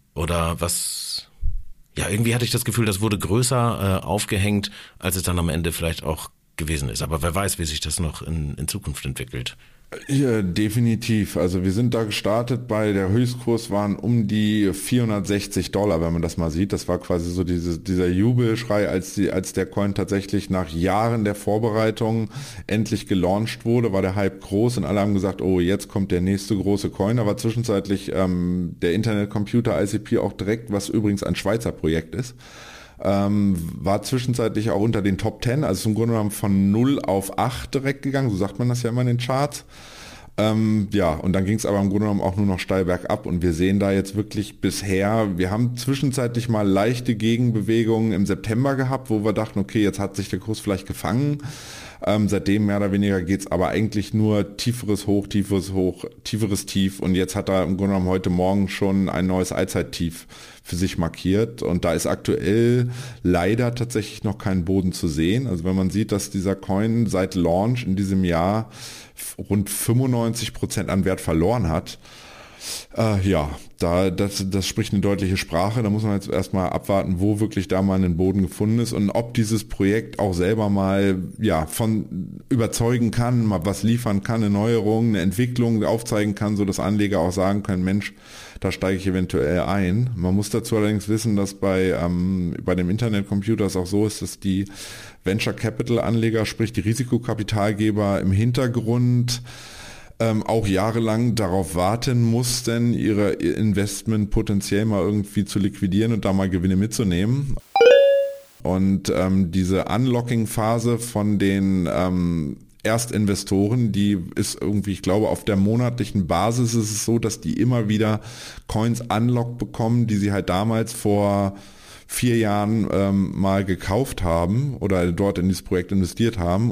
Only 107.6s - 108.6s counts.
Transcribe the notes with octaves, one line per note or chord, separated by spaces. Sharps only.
G5
A#4
B4
C#5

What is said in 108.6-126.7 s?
Und ähm, diese Unlocking-Phase von den ähm, Erstinvestoren, die ist irgendwie, ich glaube, auf der monatlichen Basis ist es so, dass die immer wieder Coins unlocked bekommen, die sie halt damals vor vier Jahren ähm, mal gekauft haben oder dort in dieses Projekt investiert haben.